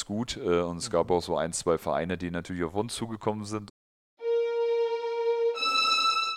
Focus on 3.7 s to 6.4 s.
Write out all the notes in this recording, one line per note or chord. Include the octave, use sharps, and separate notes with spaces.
A#4
E6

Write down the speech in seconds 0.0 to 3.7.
gut. Äh, und es gab auch so ein, zwei Vereine, die natürlich auf uns zugekommen sind.